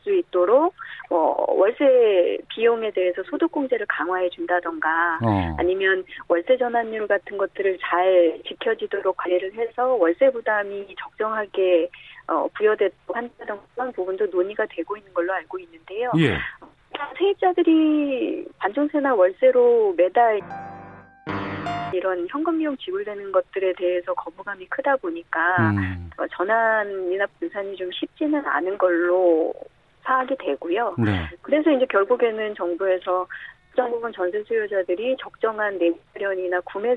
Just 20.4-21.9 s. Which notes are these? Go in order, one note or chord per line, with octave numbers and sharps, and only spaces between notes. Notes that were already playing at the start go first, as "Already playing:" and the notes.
Already playing: G1 G2 F3
G5
G#1 G2 D#3
F5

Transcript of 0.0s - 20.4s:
수 있도록 어, 월세 비용에 대해서 소득공제를 강화해 준다던가 어. 아니면 월세 전환율 같은 것들을 잘 지켜지도록 관리를 해서 월세 부담이 적정하게 어, 부여되고 한다던 그런 부분도 논의가 되고 있는 걸로 알고 있는데요. 예. 세입자들이 반전세나 월세로 매달